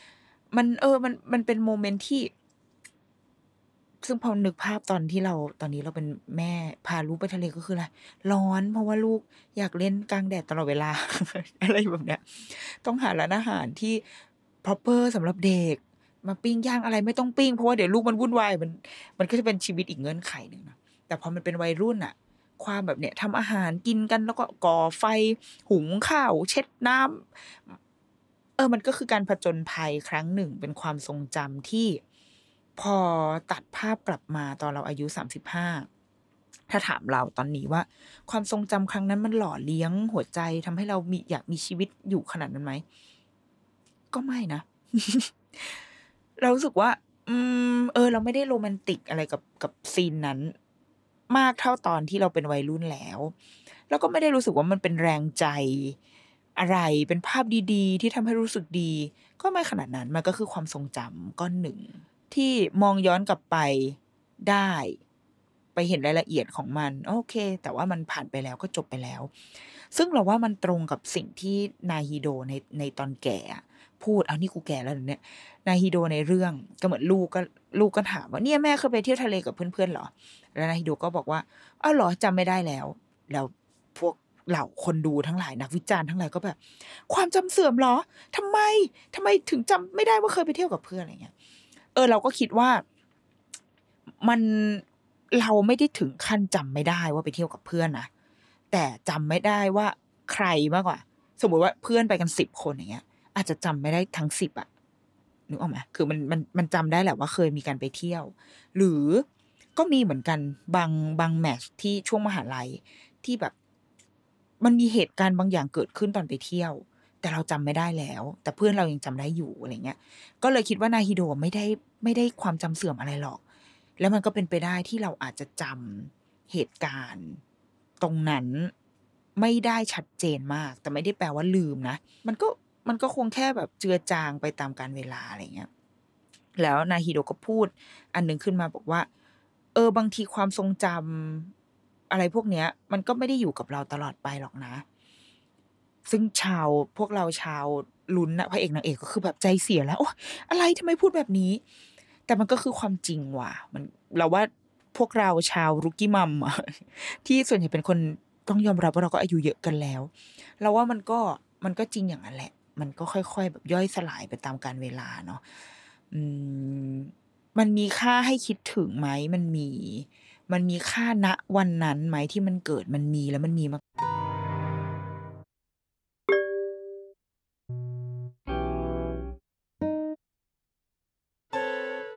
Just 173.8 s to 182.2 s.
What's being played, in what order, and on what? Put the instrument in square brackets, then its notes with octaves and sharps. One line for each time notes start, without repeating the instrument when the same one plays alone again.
[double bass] G2 C3 [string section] D#3 [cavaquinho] B4 A#5
[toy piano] G4 D5
[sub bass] B2
[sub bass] B1 [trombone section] B2 E3 [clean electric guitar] C#4 G4
[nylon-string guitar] D#4
[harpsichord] C4 [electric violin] A4 B4 [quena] C#5 [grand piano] A5